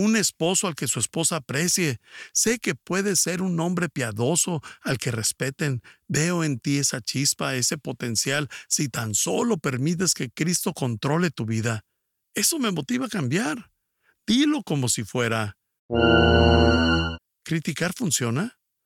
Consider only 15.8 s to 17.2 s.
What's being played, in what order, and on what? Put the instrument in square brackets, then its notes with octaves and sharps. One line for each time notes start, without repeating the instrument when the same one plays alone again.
[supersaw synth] E2 F6 F#6 [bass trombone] A#2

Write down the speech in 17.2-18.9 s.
¿Criticar funciona?